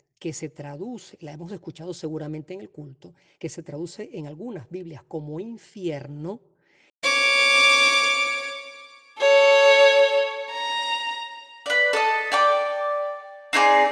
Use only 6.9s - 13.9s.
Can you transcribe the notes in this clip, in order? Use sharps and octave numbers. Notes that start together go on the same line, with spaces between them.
C#5 D6
A4 C#5
A#5
B4 D5
A4 D#5
D5 G5 D6
C4 D#4 G#4 D5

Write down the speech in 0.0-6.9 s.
que se traduce, la hemos escuchado seguramente en el culto, que se traduce en algunas Biblias como infierno,